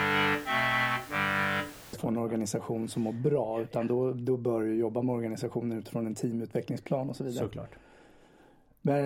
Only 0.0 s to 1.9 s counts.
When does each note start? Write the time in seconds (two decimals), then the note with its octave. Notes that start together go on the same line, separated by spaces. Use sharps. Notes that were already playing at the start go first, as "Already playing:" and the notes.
Already playing: G2 D3 G3 D4
0.14 F#5
0.46 B2 A3 C4 E5
1.09 G2 D3 G3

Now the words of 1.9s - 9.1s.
få en organisation som mår bra. Utan då, då bör du jobba med organisationen utifrån en teamutvecklingsplan och så vidare. Såklart. Men